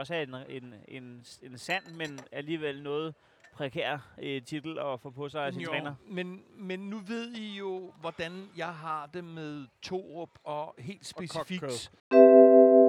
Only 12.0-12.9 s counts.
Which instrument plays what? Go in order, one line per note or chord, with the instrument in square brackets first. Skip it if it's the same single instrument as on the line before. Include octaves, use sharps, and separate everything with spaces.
[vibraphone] C4 G4 B4 E5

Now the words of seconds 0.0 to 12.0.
også er en, en, en, en sand, men alligevel noget prekær øh, titel at få på sig af sin Jo, træner. Men, men nu ved I jo, hvordan jeg har det med Torup, og helt specifikt...